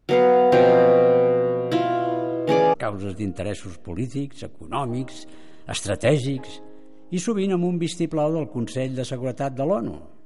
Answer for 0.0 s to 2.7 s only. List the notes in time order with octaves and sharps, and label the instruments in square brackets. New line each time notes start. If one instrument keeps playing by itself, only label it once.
[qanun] F#3 B3 F5
B2 F3 F#3 C4
E4 F4
E3 C#4 G#4 D5